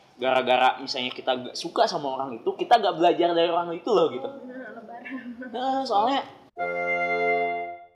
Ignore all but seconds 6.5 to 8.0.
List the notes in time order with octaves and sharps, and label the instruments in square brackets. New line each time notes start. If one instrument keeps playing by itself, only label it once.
[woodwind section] F2 F5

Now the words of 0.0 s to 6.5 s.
gara-gara misalnya kita gak suka sama orang itu, kita gak belajar dari orang itu loh gitu. Nah, soalnya